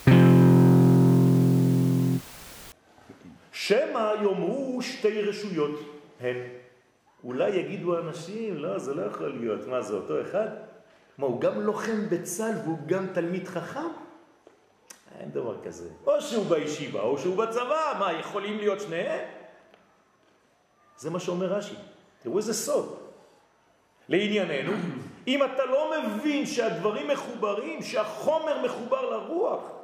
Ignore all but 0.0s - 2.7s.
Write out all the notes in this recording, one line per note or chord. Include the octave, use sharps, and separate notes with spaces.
C3 F3